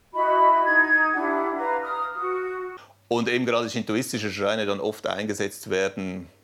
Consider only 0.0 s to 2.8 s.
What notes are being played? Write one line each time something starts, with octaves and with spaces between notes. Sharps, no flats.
E4 F#4 D#5 B5
D#4 G#6
D4 E4 G4 F#5
B4 F5 A#5
D#6 F6
F#4